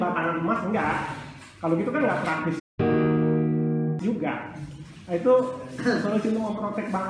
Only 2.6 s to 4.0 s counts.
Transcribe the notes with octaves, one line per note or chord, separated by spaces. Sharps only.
D#3 A#3 F#4 G4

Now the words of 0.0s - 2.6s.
batangan emas enggak. Kalau gitu kan nggak praktis